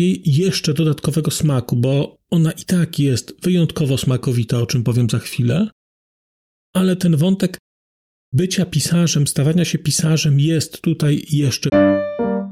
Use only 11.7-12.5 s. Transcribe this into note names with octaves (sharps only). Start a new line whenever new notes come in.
G2 D5
G3 A#3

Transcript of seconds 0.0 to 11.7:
jej jeszcze dodatkowego smaku, bo ona i tak jest wyjątkowo smakowita, o czym powiem za chwilę, ale ten wątek bycia pisarzem, stawania się pisarzem jest tutaj jeszcze